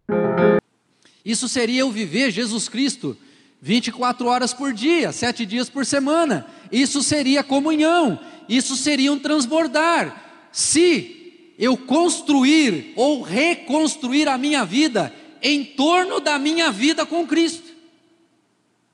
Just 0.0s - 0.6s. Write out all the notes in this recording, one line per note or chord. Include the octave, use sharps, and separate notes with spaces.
F3 G#3
C3
F3 G#3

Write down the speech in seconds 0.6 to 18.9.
Isso seria eu viver Jesus Cristo 24 horas por dia, sete dias por semana. Isso seria comunhão. Isso seria um transbordar. Se eu construir ou reconstruir a minha vida em torno da minha vida com Cristo.